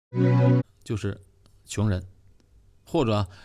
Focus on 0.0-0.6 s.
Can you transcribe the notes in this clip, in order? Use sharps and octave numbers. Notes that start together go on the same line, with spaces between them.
B2 F#3 C#4 B4